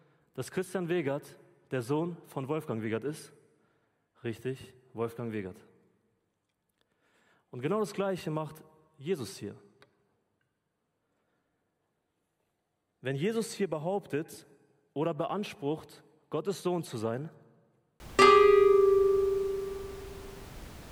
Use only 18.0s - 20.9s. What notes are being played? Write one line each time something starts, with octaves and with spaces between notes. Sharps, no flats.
G4 G#4